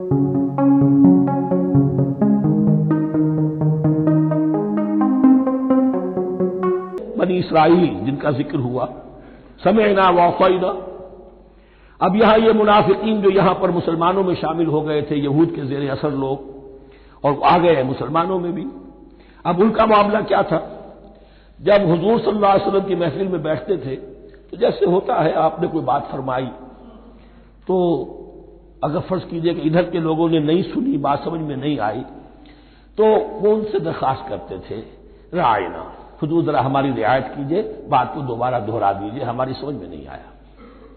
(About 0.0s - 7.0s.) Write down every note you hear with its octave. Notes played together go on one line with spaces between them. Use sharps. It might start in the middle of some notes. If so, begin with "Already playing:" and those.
Already playing: F#3
C#3
C#3
C#4
C#3
F#3
C#4
F#3
C#3
C#3
G#3
D#3
D#3
D#4
D#3
D#3
D#3
D#3
D#4
D#4
G#3
D#4
C4
C4
C4
C4
F#3
F#3
F#3
F#4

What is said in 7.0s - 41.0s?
बनी इसराइल, जिनका ज़िक्र हुआ। समय ना वफ़ैना अब यहाँ ये मुनाफिकीन जो यहाँ पर मुसलमानों में शामिल हो गए थे, यहूद के जेर असर लोग, और आ गए मुसलमानों में भी। अब उनका मामला क्या था? जब हजूर सल्लल्लाहु अलैहि वसल्लम की महफिल में बैठते थे तो जैसे होता है, आपने कोई बात फरमाई तो अगर फ़र्ज़ कीजिए कि इधर के लोगों ने नहीं सुनी, बात समझ में नहीं आई तो वो उनसे दरखास्त करते थे रायना खुद जरा हमारी रियायत कीजिए, बात को दोबारा दोहरा दीजिए, हमारी समझ में नहीं आया।